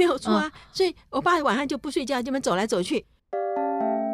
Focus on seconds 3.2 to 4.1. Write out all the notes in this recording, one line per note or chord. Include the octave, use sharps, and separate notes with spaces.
G4 D5 F5
C#4 F5 A5
A3 E5 G5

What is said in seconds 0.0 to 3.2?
没有错啊，所以我爸晚上就不睡觉，就这么走来走去。